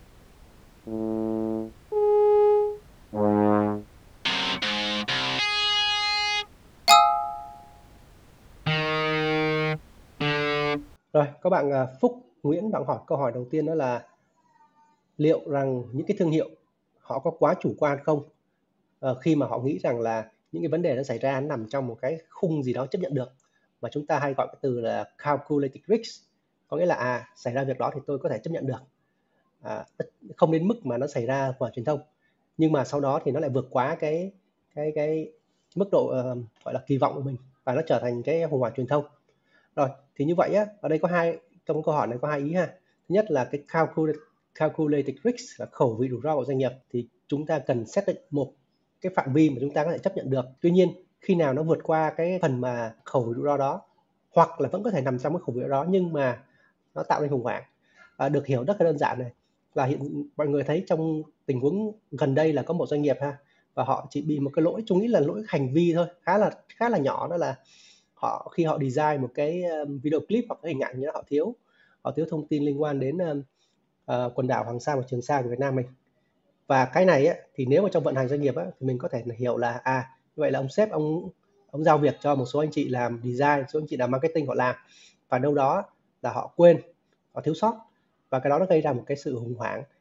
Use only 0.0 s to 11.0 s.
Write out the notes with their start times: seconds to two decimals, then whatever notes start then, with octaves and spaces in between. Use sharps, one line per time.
0.88 A2
1.93 G#4
3.14 G#2
4.26 F#2 C3
4.63 G#2
5.09 C2
5.39 G#4
6.88 F5 G#5 D#6 E6
8.67 D#3
10.21 D3